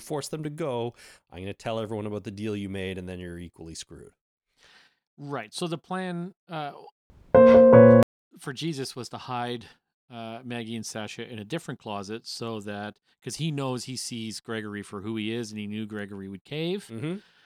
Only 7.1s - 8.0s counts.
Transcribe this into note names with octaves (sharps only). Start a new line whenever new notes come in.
A#3 C5
C5
A#2 B4 C#5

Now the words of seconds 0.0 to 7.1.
force them to go. I'm going to tell everyone about the deal you made, and then you're equally screwed. Right. So the plan uh,